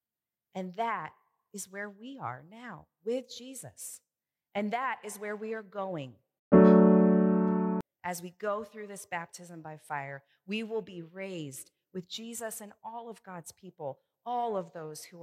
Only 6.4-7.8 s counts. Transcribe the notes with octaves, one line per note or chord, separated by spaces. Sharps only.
F#3 A3 D4